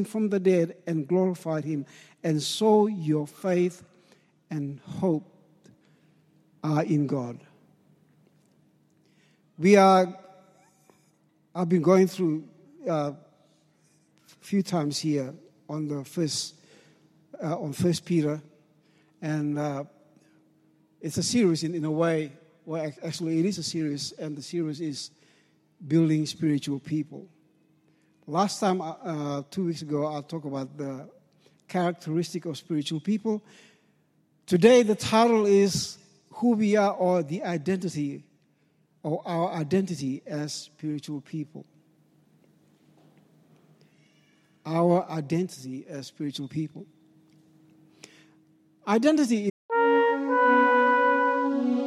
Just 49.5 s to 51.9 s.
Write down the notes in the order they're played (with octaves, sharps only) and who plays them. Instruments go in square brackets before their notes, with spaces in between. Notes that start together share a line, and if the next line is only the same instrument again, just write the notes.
[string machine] C#4 [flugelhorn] A#4
[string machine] C#4
[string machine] B3 [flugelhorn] B4
[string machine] C#4
C#4
B3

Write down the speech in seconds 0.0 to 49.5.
from the dead and glorified him, and so your faith and hope are in God. We are, I've been going through a uh, few times here on the first, uh, on First Peter, and uh, it's a series in, in a way. Well, actually, it is a series, and the series is building spiritual people. Last time, uh, uh, two weeks ago, I talked about the characteristic of spiritual people. Today, the title is Who We Are or the Identity or Our Identity as Spiritual People. Our identity as spiritual people. Identity